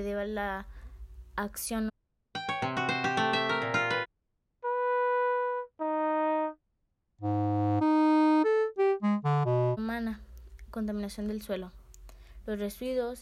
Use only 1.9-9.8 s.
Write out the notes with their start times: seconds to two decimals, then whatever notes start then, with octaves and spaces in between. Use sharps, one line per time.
2.35 G5
2.49 C#5
2.62 C3
2.77 F#4
2.89 C5
3.04 G4
3.17 A3
3.33 E5
3.49 A#4
3.62 A#2
3.74 F4
3.90 B4
4.65 B4
5.81 D#4
7.21 G#2
7.81 D#4
8.45 A4
8.78 G4
9.02 G#3
9.25 D3
9.45 B2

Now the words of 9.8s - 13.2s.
humana, contaminación del suelo los residuos